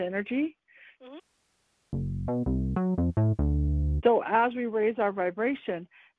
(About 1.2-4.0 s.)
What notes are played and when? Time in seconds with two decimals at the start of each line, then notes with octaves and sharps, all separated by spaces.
1.93 F#1
2.28 B2
2.46 C2
2.76 F#3
2.98 F2
3.17 A2
3.39 D2